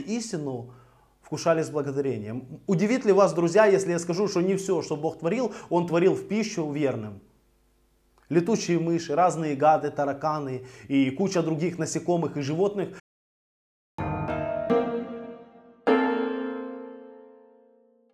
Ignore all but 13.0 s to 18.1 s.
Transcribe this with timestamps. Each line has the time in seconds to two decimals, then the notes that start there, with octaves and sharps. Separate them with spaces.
13.98 G1 D#2 D#3 A5
14.28 A#3 D#4 D#5 E5
14.70 A#3 C4 D6
15.87 A#3 C4 A4